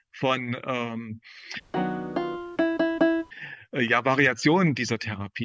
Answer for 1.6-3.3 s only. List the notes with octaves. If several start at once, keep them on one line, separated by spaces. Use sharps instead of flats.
D#3 F#3 B3 D4 F#4
F4
E4
E4
E4